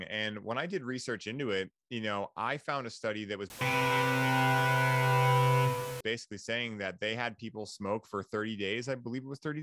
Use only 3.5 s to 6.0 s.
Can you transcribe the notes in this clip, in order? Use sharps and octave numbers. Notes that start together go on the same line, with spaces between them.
C3 B4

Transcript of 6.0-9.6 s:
basically saying that they had people smoke for 30 days, I believe it was 30